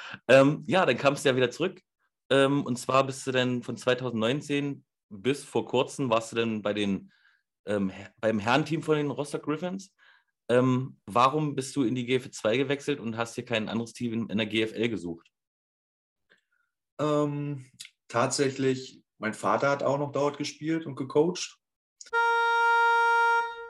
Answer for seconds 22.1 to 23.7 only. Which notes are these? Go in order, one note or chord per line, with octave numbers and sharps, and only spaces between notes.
A#4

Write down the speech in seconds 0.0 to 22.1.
Ähm, ja, dann kamst du ja wieder zurück. Ähm, und zwar bist du dann von 2019 bis vor kurzem warst du dann bei den, ähm, beim Herrenteam von den Rostock Griffins. Ähm, warum bist du in die GFL 2 gewechselt und hast hier kein anderes Team in der GFL gesucht? Ähm, tatsächlich, mein Vater hat auch noch dort gespielt und gecoacht.